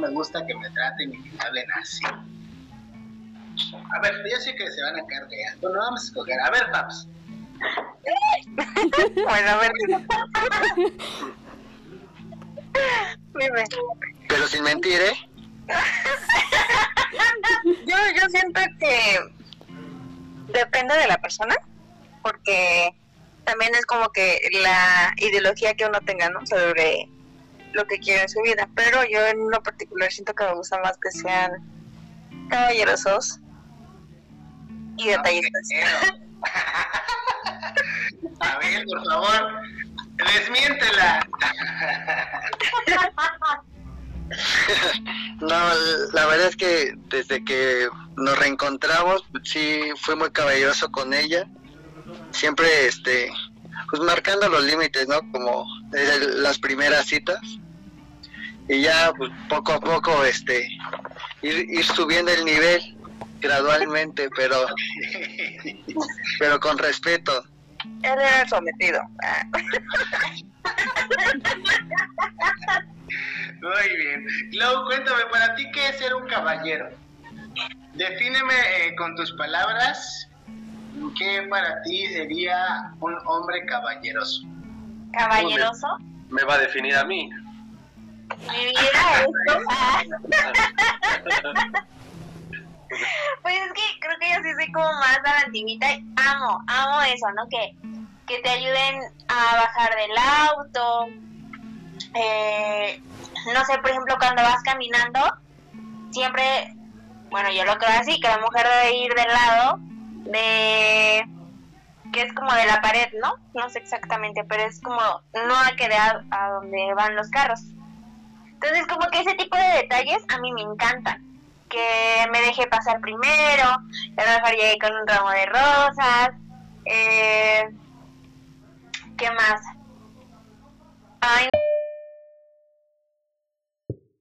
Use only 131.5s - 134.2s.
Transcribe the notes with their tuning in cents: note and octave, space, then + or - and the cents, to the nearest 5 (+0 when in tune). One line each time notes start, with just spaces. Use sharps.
D5 +35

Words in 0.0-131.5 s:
me gusta que me traten y me hablen así? A ver, yo sé que se van a cargar, no vamos a escoger. A ver, Paps. Bueno, a ver. Dime. Pero sin mentir, ¿eh? Yo, yo siento que depende de la persona, porque también es como que la ideología que uno tenga, ¿no? Sobre lo que quiere en su vida. Pero yo en lo particular siento que me gusta más que sean caballerosos y detallistas. A ver, por favor, desmiéntela. No, la verdad es que desde que nos reencontramos, sí fui muy caballeroso con ella. Siempre, este, pues marcando los límites, ¿no? Como desde las primeras citas. Y ya, pues poco a poco, este, ir, ir subiendo el nivel gradualmente, pero, pero con respeto. Él era el sometido. Muy bien. Glau, cuéntame, para ti, ¿qué es ser un caballero? Defíneme eh, con tus palabras qué para ti sería un hombre caballeroso. Caballeroso. Me va a definir a mí. Mi vida esto. Pues es que creo que yo sí soy como más a y amo, amo eso, ¿no? Que, que te ayuden a bajar del auto. Eh, no sé, por ejemplo, cuando vas caminando, siempre bueno, yo lo creo así, que la mujer debe ir del lado de que es como de la pared, ¿no? No sé exactamente, pero es como no a que a donde van los carros. Entonces, como que ese tipo de detalles a mí me encantan. Que me deje pasar primero, que a lo mejor llegue con un ramo de rosas. Eh, ¿Qué más? Ay,